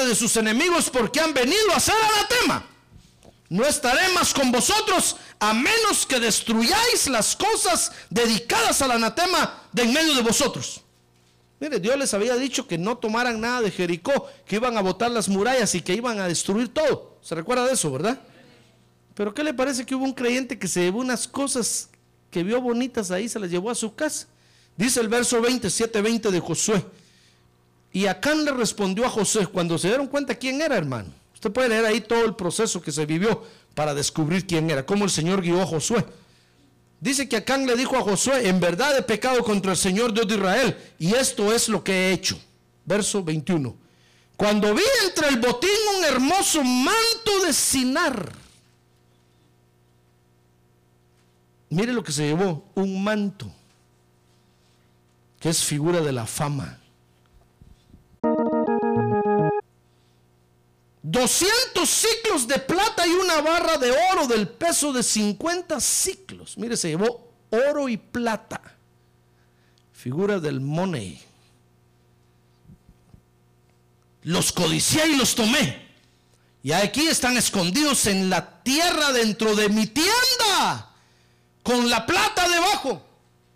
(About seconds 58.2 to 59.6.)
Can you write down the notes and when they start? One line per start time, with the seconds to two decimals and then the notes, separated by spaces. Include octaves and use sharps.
58.24 A#3 D#4
58.38 A#3
58.46 D#4
58.52 A#3
58.67 A#3 G#4
58.82 A#3
58.96 A#2
59.11 G#3
59.25 G#3
59.39 D#3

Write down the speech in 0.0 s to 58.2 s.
de sus enemigos porque han venido a hacer anatema. No estaré más con vosotros a menos que destruyáis las cosas dedicadas al anatema de en medio de vosotros. Mire, Dios les había dicho que no tomaran nada de Jericó, que iban a botar las murallas y que iban a destruir todo. ¿Se recuerda de eso, verdad? Pero ¿qué le parece que hubo un creyente que se llevó unas cosas que vio bonitas ahí, se las llevó a su casa? Dice el verso 27, 20 de Josué. Y Acán le respondió a José cuando se dieron cuenta quién era, hermano. Usted puede leer ahí todo el proceso que se vivió para descubrir quién era, cómo el Señor guió a Josué. Dice que Acán le dijo a Josué, en verdad he pecado contra el Señor Dios de Israel, y esto es lo que he hecho. Verso 21. Cuando vi entre el botín un hermoso manto de sinar. Mire lo que se llevó, un manto, que es figura de la fama.